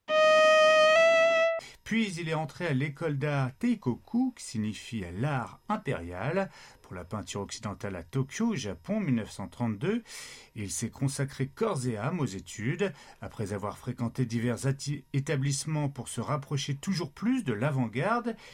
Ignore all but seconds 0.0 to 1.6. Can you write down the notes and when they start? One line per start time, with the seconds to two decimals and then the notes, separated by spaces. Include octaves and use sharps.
0.12 D#5
0.96 E5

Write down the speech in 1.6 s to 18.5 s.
puis il est entré à l'école d'art Teikoku, qui signifie l'art impérial, pour la peinture occidentale à Tokyo, Japon, 1932. Il s'est consacré corps et âme aux études, après avoir fréquenté divers établissements pour se rapprocher toujours plus de l'avant-garde.